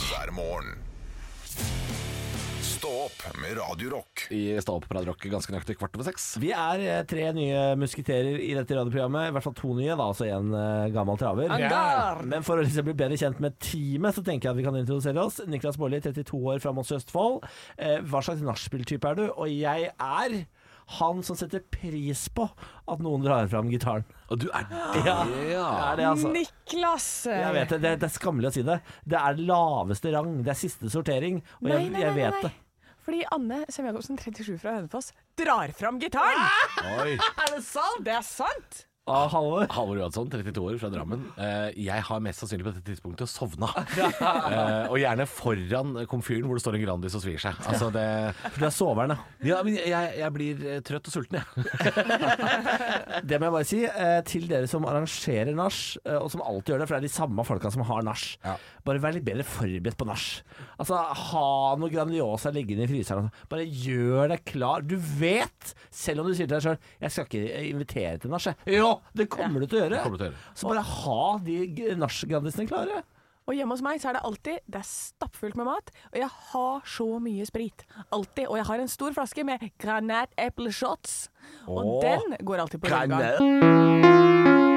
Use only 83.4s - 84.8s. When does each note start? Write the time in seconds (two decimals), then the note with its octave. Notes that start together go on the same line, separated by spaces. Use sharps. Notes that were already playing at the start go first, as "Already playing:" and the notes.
Already playing: C#4
83.62 E3
84.03 F4
84.46 C#4